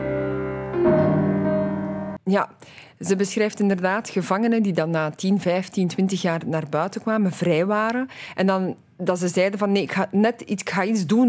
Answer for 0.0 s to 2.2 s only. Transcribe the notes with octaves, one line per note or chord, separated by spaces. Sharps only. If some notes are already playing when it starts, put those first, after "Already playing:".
Already playing: C2 C3 G3 D4
F4
G#1 G2 D#3 G3 D#4
D#4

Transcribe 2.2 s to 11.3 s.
Ja, ze beschrijft inderdaad gevangenen die dan na 10, 15, 20 jaar naar buiten kwamen, vrij waren. En dan dat ze zeiden van nee, ik ga net iets, ik ga iets doen.